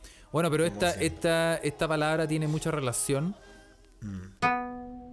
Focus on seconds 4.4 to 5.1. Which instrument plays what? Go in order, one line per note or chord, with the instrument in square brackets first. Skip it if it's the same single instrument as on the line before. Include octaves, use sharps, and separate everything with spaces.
[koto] B3